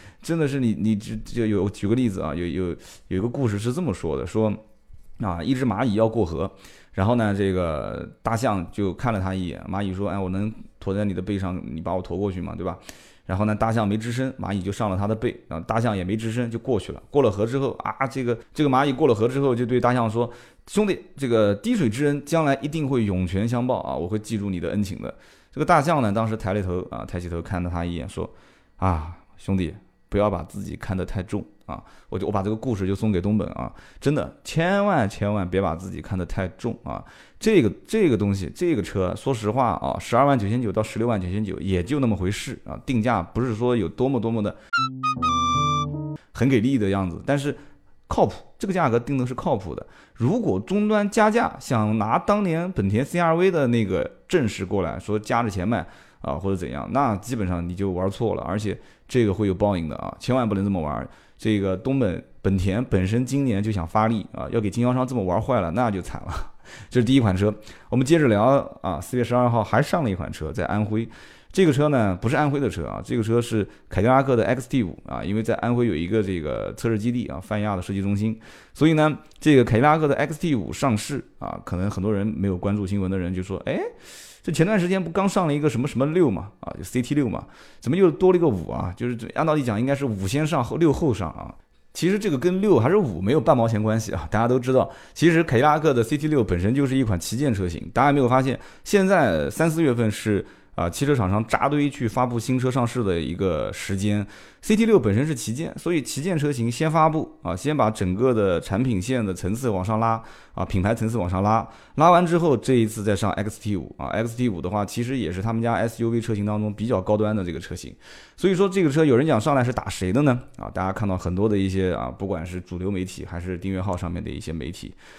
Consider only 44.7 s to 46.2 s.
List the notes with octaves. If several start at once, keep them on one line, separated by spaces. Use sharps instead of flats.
F6
C3 E6
D#6
E2
D#6
D6
D3
D#4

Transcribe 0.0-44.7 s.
真的是你你这就有举个例子啊，有有有一个故事是这么说的：说啊，一只蚂蚁要过河，然后呢，这个大象就看了它一眼，蚂蚁说：“哎，我能驮在你的背上，你把我驮过去嘛，对吧？”然后呢，大象没吱声，蚂蚁就上了它的背，然后大象也没吱声，就过去了。过了河之后啊，这个这个蚂蚁过了河之后，就对大象说：“兄弟，这个滴水之恩，将来一定会涌泉相报啊，我会记住你的恩情的。”这个大象呢，当时抬了头啊，抬起头看了他一眼，说：“啊，兄弟，不要把自己看得太重。”啊，我就我把这个故事就送给东本啊，真的千万千万别把自己看得太重啊！这个这个东西，这个车，说实话啊，十二万九千九到十六万九千九也就那么回事啊，定价不是说有多么多么的